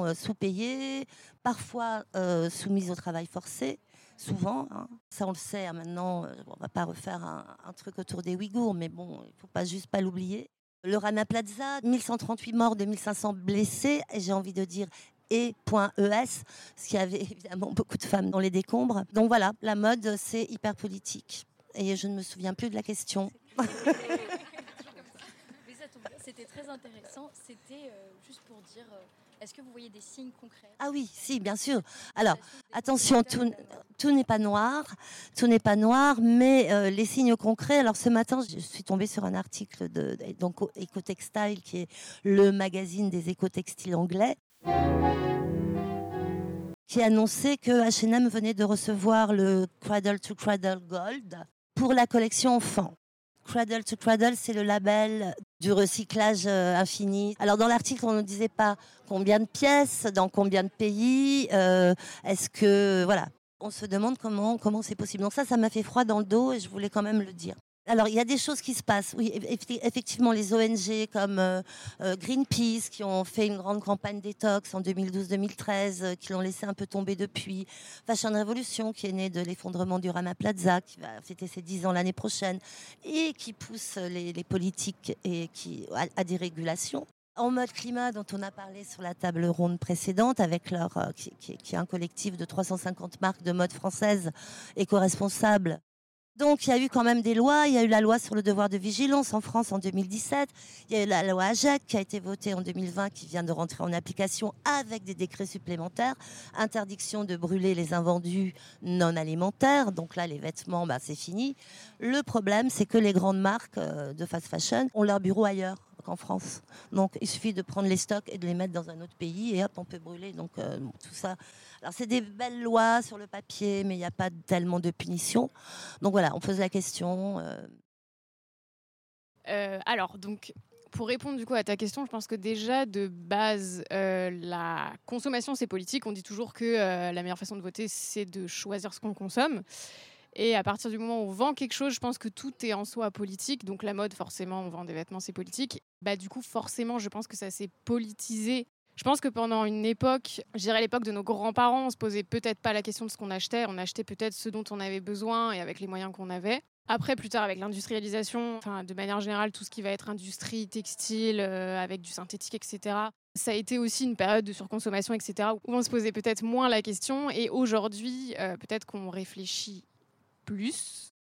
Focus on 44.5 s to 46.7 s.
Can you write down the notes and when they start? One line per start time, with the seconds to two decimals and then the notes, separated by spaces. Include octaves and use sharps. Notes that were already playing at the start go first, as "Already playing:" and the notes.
44.66 E2 C#3 E3 F4 G4
45.02 F#4 G#4
45.38 G2 E3
45.75 F4 G4
46.12 F#2 C#3 E3 F#4 G#4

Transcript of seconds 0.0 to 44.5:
euh, sous-payées, parfois euh, soumises au travail forcé, souvent. Hein. Ça, on le sait hein, maintenant. Euh, on va pas refaire un, un, truc autour des Ouïghours, mais bon, il faut pas juste pas l'oublier. Le Rana Plaza, 1138 morts, 2500 blessés, et j'ai envie de dire et .es, ce qui avait évidemment beaucoup de femmes dans les décombres. Donc voilà, la mode, c'est hyper politique. Et je ne me souviens plus de la question. C'était très intéressant. C'était euh, juste pour dire, euh, est-ce que vous voyez des signes concrets? Ah oui, si, bien sûr. Alors, attention, tout, tout n'est pas noir, tout n'est pas noir, mais euh, les signes concrets. Alors, ce matin, je suis tombée sur un article de donc Ecotextile, qui est le magazine des écotextiles anglais,